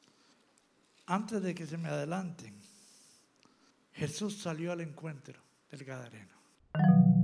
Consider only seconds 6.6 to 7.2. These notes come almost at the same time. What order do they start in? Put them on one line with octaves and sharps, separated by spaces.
D#3 F#3 F3 B2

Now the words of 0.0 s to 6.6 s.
Antes de que se me adelanten, Jesús salió al encuentro del Gadareno.